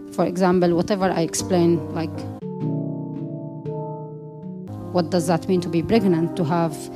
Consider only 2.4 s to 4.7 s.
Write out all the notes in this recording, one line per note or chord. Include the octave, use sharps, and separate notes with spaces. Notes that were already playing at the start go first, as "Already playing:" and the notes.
D3 F#3 A4
B2 D#3 A3 C#4 D4 E4
D3 D4 E4
D#3 D#4 A4
F#3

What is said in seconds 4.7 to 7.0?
what does that mean to be pregnant, to have